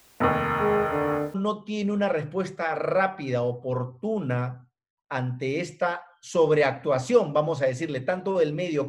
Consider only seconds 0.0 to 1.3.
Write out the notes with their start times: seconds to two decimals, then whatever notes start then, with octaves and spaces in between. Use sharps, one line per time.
0.20 F1 D#2
0.60 G#3
0.92 D3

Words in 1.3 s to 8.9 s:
no tiene una respuesta rápida, oportuna ante esta sobreactuación, vamos a decirle, tanto del medio